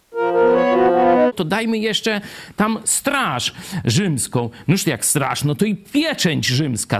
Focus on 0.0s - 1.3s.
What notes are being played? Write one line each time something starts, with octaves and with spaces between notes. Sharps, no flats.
F3 A#4
A#4
B3
C#5
F3
F#4
B3 F#4
F4
D#4